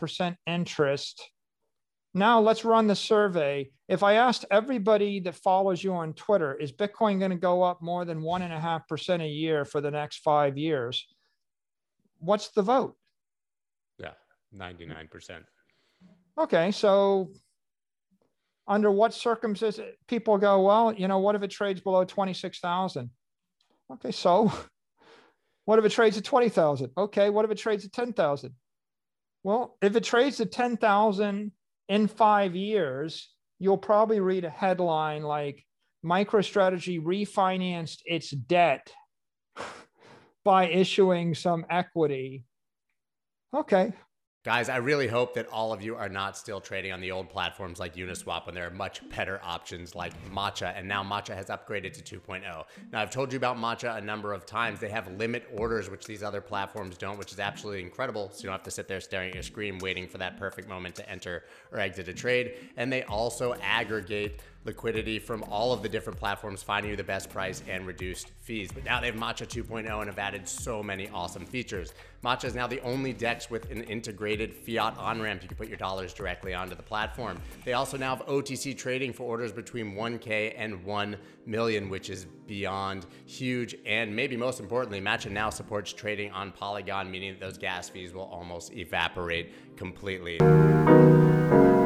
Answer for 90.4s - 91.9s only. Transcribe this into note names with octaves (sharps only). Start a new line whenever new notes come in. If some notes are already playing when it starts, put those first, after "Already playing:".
Already playing: D#2 D#3 F#3 A#3
D#3 F#3 B3 D#4
C#2 C#3 F#3 A#3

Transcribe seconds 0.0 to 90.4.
percent interest. Now let's run the survey. If I asked everybody that follows you on Twitter, is Bitcoin going to go up more than one and a half percent a year for the next five years? What's the vote? 99%. Okay. So, under what circumstances people go, well, you know, what if it trades below 26,000? Okay. So, what if it trades at 20,000? Okay. What if it trades at 10,000? Well, if it trades at 10,000 in five years, you'll probably read a headline like MicroStrategy refinanced its debt by issuing some equity. Okay, Guys, I really hope that all of you are not still trading on the old platforms like Uniswap when there are much better options like Matcha. And now Matcha has upgraded to 2.0. Now, I've told you about Matcha a number of times. They have limit orders, which these other platforms don't, which is absolutely incredible. So you don't have to sit there staring at your screen waiting for that perfect moment to enter or exit a trade. And they also aggregate liquidity from all of the different platforms, finding you the best price and reduced fees. But now they have Matcha 2.0 and have added so many awesome features. Matcha is now the only DEX with an integrated fiat on ramp. You can put your dollars directly onto the platform. They also now have OTC trading for orders between 1K and 1 million, which is beyond huge. And maybe most importantly, Matcha now supports trading on Polygon, meaning that those gas fees will almost evaporate completely.